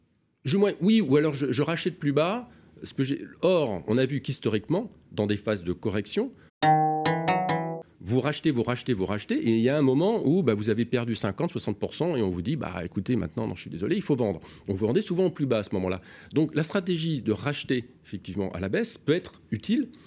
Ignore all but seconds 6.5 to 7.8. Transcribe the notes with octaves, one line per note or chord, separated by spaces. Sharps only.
D#3
E3
F#3
E3